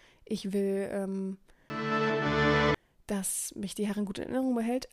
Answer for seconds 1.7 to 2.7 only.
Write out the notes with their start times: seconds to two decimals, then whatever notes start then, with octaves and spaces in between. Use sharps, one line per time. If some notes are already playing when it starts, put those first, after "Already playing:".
Already playing: D3 A3 E4
1.92 A4
2.07 A4
2.22 D2 D3 A3 D4 F#4
2.38 A4
2.52 B4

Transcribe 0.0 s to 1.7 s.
Ich will, ähm,